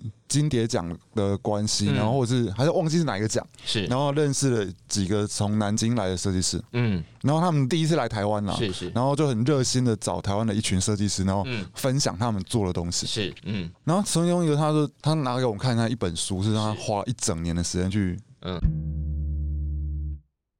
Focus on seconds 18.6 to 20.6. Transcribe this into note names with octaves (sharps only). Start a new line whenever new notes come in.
D2 D#3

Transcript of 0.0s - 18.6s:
金蝶奖的关系，嗯。然后或者是还是忘记是哪一个奖，是，然后认识了几个从南京来的设计师，嗯，然后他们第一次来台湾啦，是是。然后就很热心的找台湾的一群设计师，然后嗯。分享他们做的东西。是，嗯。然后其中一个，他说他拿给我们看他一本书，是让他花了一整年的时间去嗯。